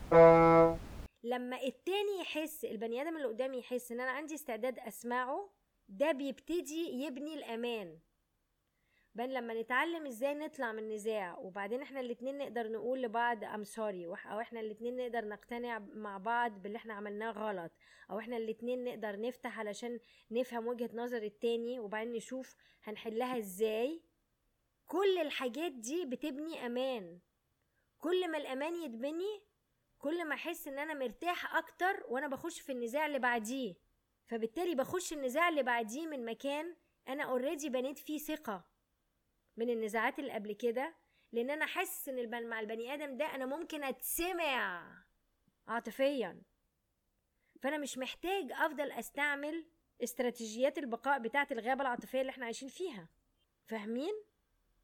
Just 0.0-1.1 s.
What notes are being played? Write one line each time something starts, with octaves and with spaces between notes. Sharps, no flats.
E3